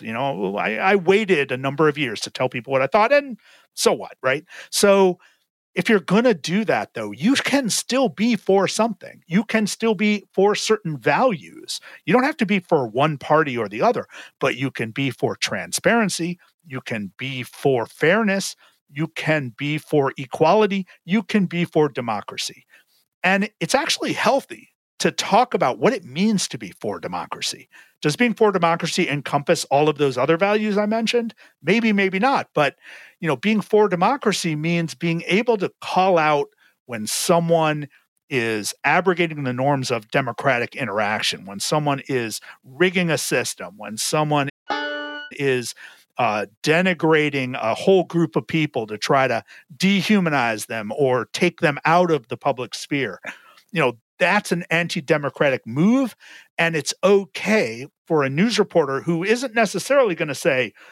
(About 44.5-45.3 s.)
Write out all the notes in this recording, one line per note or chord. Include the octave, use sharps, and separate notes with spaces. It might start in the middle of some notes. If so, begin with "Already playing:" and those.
D4 G#4 A4 F#6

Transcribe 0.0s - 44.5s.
You know, I, I waited a number of years to tell people what I thought, and so what, right? So if you're going to do that, though, you can still be for something. You can still be for certain values. You don't have to be for one party or the other, but you can be for transparency. You can be for fairness. You can be for equality. You can be for democracy. And it's actually healthy to talk about what it means to be for democracy. Does being for democracy encompass all of those other values I mentioned? Maybe, maybe not. But, you know, being for democracy means being able to call out when someone is abrogating the norms of democratic interaction, when someone is rigging a system, when someone